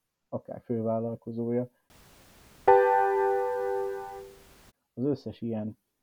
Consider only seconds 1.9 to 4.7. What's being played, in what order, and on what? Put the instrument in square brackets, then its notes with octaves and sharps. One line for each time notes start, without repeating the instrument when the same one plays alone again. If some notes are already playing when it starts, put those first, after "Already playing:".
[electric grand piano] G4 B4 G5 A5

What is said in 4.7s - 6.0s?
Az összes ilyen